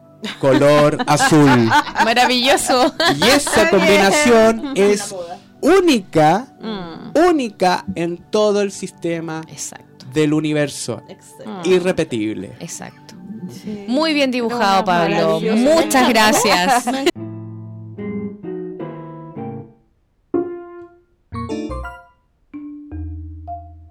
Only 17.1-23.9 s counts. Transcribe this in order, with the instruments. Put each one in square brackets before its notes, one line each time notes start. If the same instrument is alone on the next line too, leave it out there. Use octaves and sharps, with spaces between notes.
[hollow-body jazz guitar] A2 F3 E4
F2 A2 G3 G#3
F3 D#4 F#4
D#3 A#3 E4 F4 B4 C5
A2 C#3 A3 A#3 G5
[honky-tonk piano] F4
[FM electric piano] F2 A#2 A#3 C#6
A3 D4 D#4 F4 A4
B1 C5 C6 D6
F5 B5 F6
[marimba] D4
E2
F5